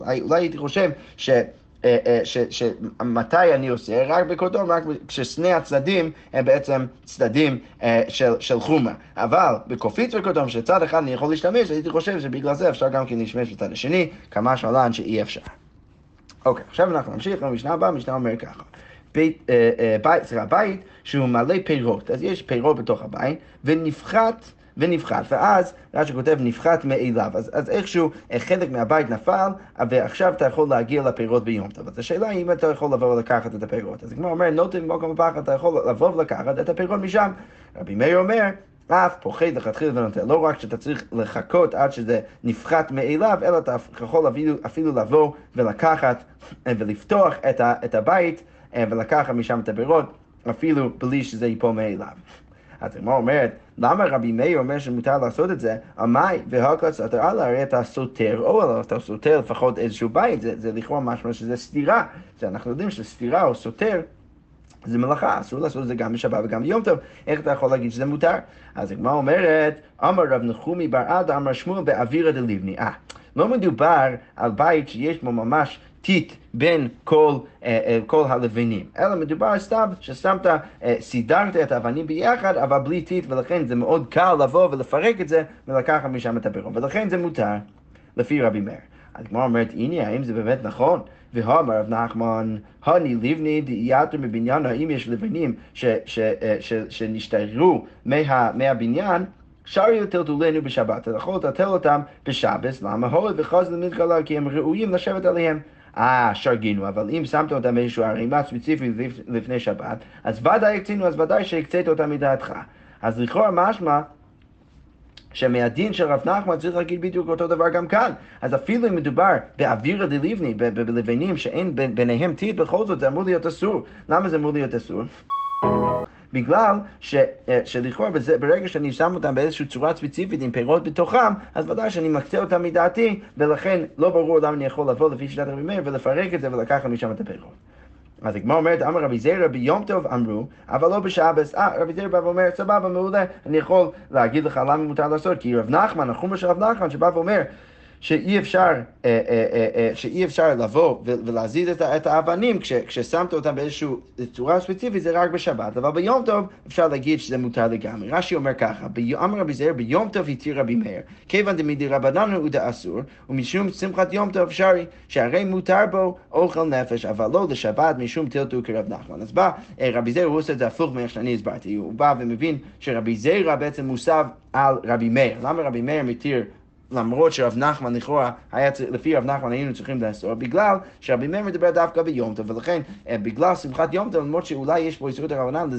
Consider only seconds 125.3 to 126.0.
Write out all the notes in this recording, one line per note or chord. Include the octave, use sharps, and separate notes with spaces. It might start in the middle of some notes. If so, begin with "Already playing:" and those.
Already playing: C#6
E2 B2 G#3 B5
D#5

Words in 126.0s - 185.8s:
בגלל ש, אה, שלכאורה ברגע שאני שם אותם באיזושהי צורה ספציפית עם פירות בתוכם, אז ודאי שאני מקצה אותם מדעתי, ולכן לא ברור למה אני יכול לבוא לפי שיטת רבי מאיר ולפרק את זה ולקחת משם את הפירות. אז הגמרא אומרת, אמר רבי זיירא ביום טוב אמרו, אבל לא בשבס. אה, רבי זיירא בא ואומר, סבבה, מעולה, אני יכול להגיד לך למה מותר לעשות, כי רב נחמן, החומר של רב נחמן, שבא ואומר, שאי אפשר, אה, אה, אה, שאי אפשר לבוא ולהזיז את האבנים כששמת אותם באיזושהי צורה ספציפית זה רק בשבת, אבל ביום טוב אפשר להגיד שזה מותר לגמרי. רש"י אומר ככה, אמר רבי זהר ביום טוב התיר רבי מאיר, כיוון דמידי רבנן הוא דאסור, ומשום שמחת יום טוב שרי, שהרי מותר בו אוכל נפש, אבל לא לשבת משום טלטול כרב נחמן. אז בא רבי זהר, הוא עושה את זה הפוך מאיך שאני הסברתי, הוא בא ומבין שרבי זהרה בעצם מוסב על רבי מאיר. למה רבי מאיר מתיר למרות שרב נחמן לכאורה, היה, לפי רב נחמן היינו צריכים לאסור, בגלל שרבי מאיר מדבר דווקא ביום טוב, ולכן אה, בגלל שמחת יום טוב, למרות שאולי יש פה איסורת הרבנן